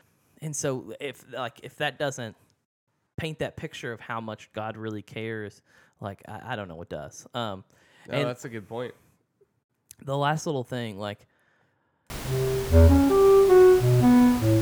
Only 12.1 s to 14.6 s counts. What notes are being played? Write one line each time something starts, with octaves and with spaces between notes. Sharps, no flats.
C3
E2
C#4
G4
F#4
B2
B3
A2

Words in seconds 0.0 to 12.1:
And so if like if that doesn't paint that picture of how much God really cares, like I, I don't know what does. Um, No, and that's a good point. the last little thing, like,